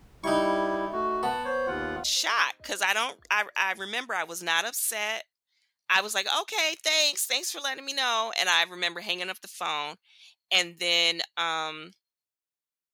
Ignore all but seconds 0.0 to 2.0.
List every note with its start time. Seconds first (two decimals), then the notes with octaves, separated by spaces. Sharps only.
0.24 G3 D#4 E4 C#6
0.93 A3 F#4
1.23 B3 F#5 A5
1.45 C5 C#5
1.67 D#2 F4 F#5